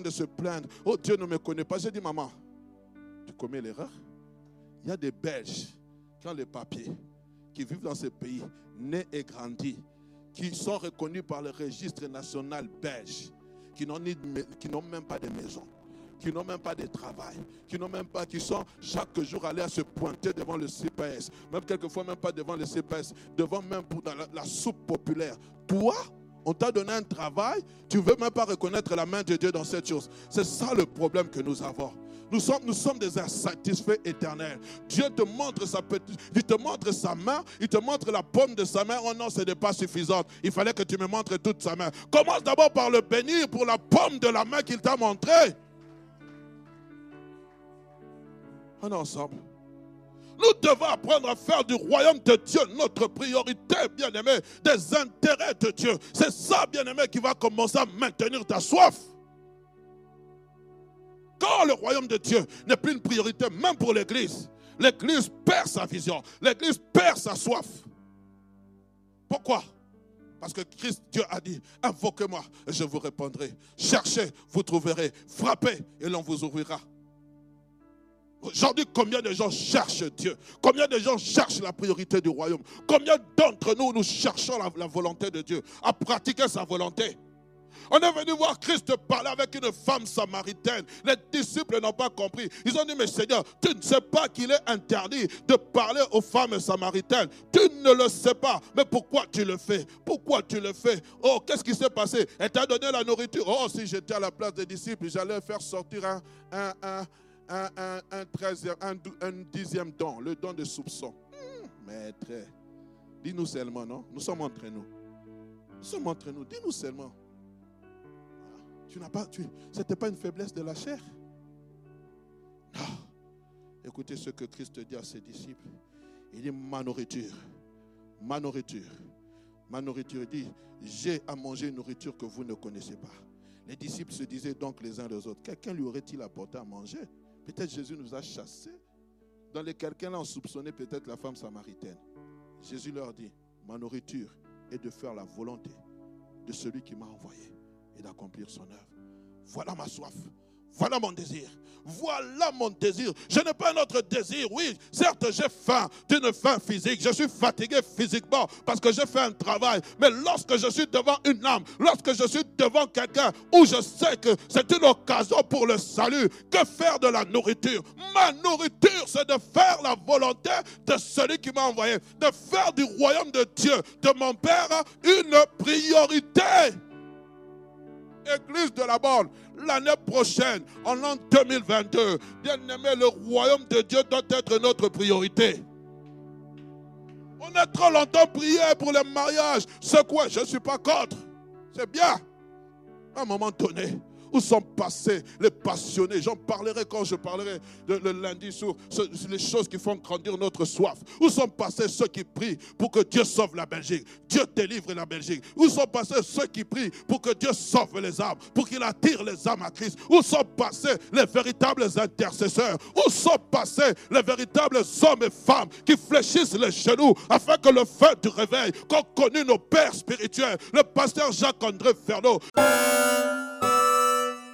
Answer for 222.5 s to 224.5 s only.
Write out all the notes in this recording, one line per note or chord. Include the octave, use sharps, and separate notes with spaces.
B3 C4 D5 G#5 F6
B3 D5 E6